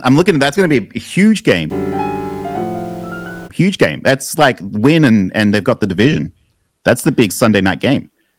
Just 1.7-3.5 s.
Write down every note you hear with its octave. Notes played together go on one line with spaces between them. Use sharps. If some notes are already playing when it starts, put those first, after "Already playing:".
Already playing: F#2 D3 G3
G5
G#5
F5
A2 F3 F#5
F5
E6
F6
F#6